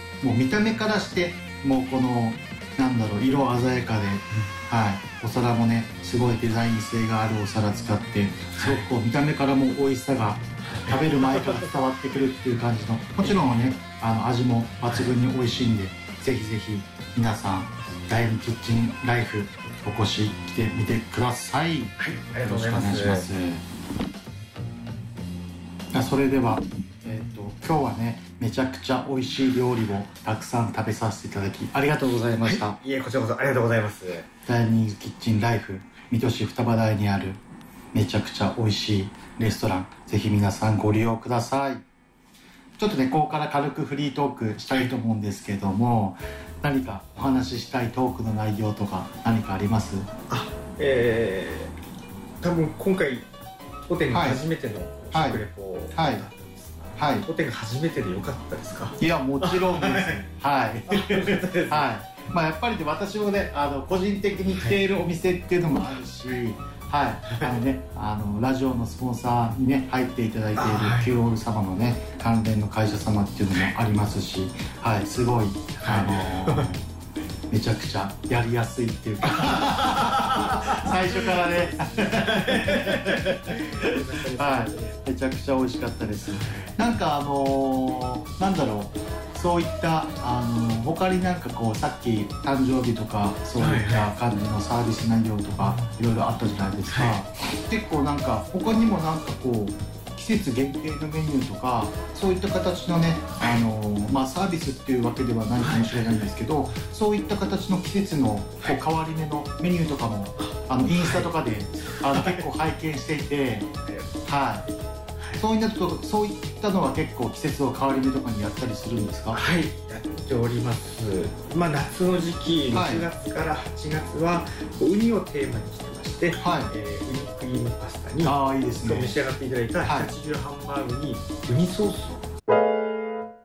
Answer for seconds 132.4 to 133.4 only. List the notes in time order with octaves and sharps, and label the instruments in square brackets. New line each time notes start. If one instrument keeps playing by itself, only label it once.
[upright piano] A3 G#4 B4 C#5 D#5 F5